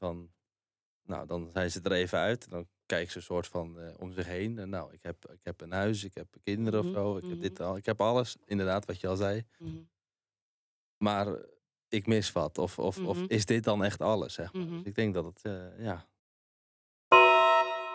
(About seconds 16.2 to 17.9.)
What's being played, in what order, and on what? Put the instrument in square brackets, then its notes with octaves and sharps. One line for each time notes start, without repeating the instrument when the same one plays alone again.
[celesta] F#4 D#7 [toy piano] B4 C6 [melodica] E5 A#5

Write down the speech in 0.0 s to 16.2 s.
Van, nou, dan zijn ze er even uit. Dan kijken ze een soort van eh, om zich heen. En nou, ik heb, ik heb een huis, ik heb kinderen Mhm, of zo. Ik heb mhm. dit al. Ik heb alles, inderdaad, wat je al zei. Mhm, Maar ik mis wat. Of, of, of Mhm. is dit dan echt alles? Zeg maar. Mhm. Dus ik denk dat het, eh, ja...